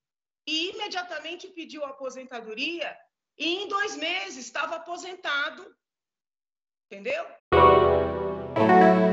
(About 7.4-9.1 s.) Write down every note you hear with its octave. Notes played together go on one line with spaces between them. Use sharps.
E2 C3 E3 G3 F#4
A2 F#3 A3 E4
F#4
E4